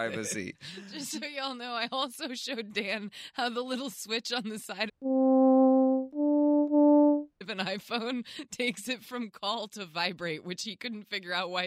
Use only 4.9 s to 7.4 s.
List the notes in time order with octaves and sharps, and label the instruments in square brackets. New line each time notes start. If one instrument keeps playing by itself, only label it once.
[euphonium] C4
D4
D4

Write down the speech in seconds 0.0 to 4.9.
privacy. Just so y'all know, I also showed Dan how the little switch on the side